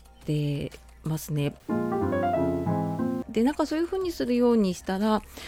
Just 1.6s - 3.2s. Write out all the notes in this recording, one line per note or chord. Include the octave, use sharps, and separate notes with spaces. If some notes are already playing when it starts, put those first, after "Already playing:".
A#2 F3 G#3 F4
G4
G2 F3 C4 F4
C#5
F5
F2 C#3 F3 E5
G#2 E3 G#3 C4
A#2 F3 C4